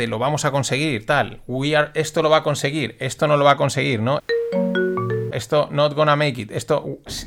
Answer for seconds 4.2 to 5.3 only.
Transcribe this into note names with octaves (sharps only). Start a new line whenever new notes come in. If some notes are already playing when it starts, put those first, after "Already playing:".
A#4
F#3 A#3 C#5
F#4
A#2
A4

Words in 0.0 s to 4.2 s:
De lo vamos a conseguir, tal. We are, esto lo va a conseguir, esto no lo va a conseguir, ¿no?